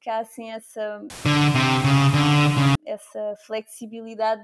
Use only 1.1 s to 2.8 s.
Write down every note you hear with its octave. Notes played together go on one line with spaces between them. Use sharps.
D3
C3
C#3
D3
C#3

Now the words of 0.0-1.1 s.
que há assim essa,